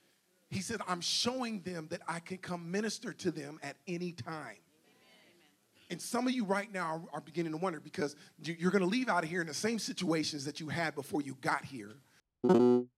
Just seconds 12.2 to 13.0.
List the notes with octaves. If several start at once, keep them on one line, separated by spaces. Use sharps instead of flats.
B2
F#3
A#2
B2